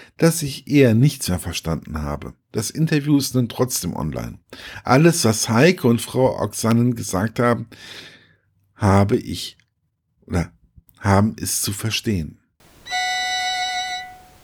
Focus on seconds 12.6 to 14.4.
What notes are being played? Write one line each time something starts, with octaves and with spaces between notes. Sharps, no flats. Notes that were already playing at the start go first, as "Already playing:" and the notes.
F#5 B6